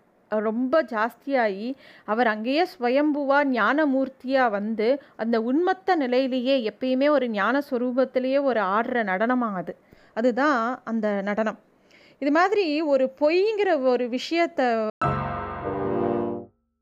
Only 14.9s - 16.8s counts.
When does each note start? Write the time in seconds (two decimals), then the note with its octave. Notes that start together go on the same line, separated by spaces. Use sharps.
15.02 F#1 C#2 E6
15.61 G2 A#2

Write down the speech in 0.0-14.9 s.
ரொம்ப ஜாஸ்தியாகி அவர் அங்கேயே ஸ்வயம்புவா ஞானமூர்த்தியாக வந்து அந்த உண்மத்த நிலையிலேயே எப்பயுமே ஒரு ஞான ஸ்வரூபத்திலேயே ஒரு ஆடுற நடனமாக அது. அதுதான் அந்த நடனம். இது மாதிரி ஒரு பொய்ங்கிற ஒரு விஷயத்தை